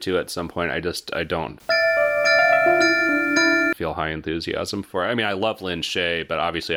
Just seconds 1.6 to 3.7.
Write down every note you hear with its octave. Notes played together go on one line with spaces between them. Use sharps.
E5 F6 A6 D7
D5
E5 F6 A6 D7
F5
E5
F4
E4 F6 A6 D7
D4
E4 F6 A6 D7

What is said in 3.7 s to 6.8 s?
feel high enthusiasm for it. I mean, I love Lin Shaye, but obviously